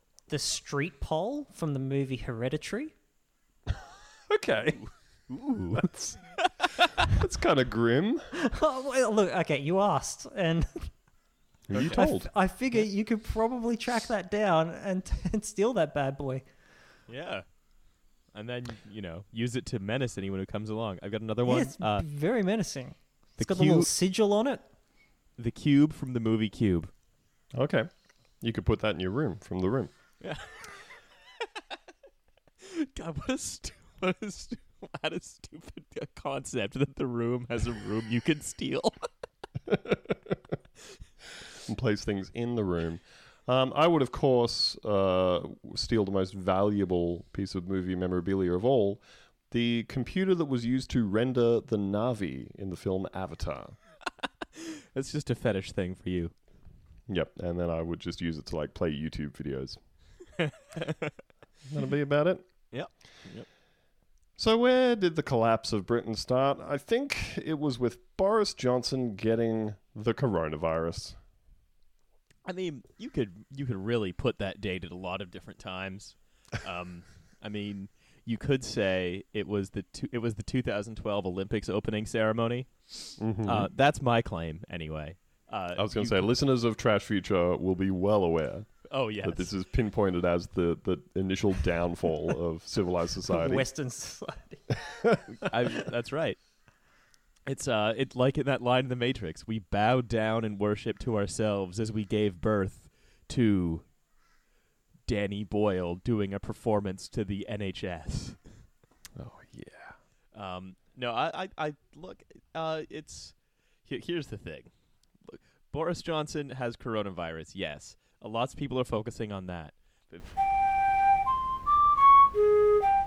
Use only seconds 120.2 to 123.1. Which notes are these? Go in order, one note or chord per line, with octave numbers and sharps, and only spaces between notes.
G5
C6
D6
C#6
G#4
G5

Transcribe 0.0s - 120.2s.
the street pole from the movie Hereditary. Okay. Ooh. That's, that's kind of grim. Oh, well, look, okay, you asked, and Who you I, told? f- I figure you could probably track that down and, and steal that bad boy. Yeah. And then, you know, use it to menace anyone who comes along. I've got another Yeah, one. it's Uh, very menacing. It's the got the little sigil on it. the cube from the movie Cube. okay. You could put that in your room from the room. Yeah. God, what a, stu- what a, stu- what a stupid concept that the room has a room you can steal. and place things in the room. Um, I would, of course, uh, steal the most valuable piece of movie memorabilia of all the computer that was used to render the Na'vi in the film Avatar. That's just a fetish thing for you. Yep, and then I would just use it to like play YouTube videos. That'll be about it. Yep. Yep. So, where did the collapse of Britain start? I think it was with Boris Johnson getting the coronavirus. I mean, you could you could really put that date at a lot of different times. Um, I mean, you could say it was the two, it was the 2012 Olympics opening ceremony. Uh, that's my claim, anyway. Uh, I was going to say, listeners of Trash Future will be well aware oh yes, that this is pinpointed as the, the initial downfall of civilized society. Western society. I, that's right. It's uh, it's like in that line in the Matrix. We bowed down and worshipped to ourselves as we gave birth to Danny Boyle doing a performance to the NHS. oh, yeah. Um, no, I, I, I look. Uh, it's here, here's the thing. Boris Johnson has coronavirus. Yes, lots of people are focusing on that, but